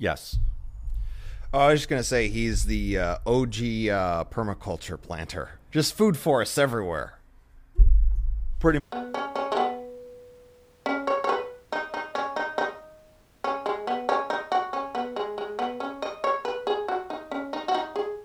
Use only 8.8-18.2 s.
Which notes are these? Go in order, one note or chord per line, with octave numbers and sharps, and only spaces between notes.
B3
C#4
C#4
G#3
B3
C#4
C#5
C#5
B4
D#4
D#4
C#4
D#4
D#4
C#4
G#3
B3
C#4
D#4
F#4
C#4
B3
G#3
G#3
B3
C#4
D#5
C#5
B4
G#4
F#4
D#4
C#4
D#4
F#4
D#4
G#4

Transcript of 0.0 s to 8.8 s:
Yes, Oh, I was just gonna say he's the uh, OG uh, permaculture planter. Just food forests everywhere. Pretty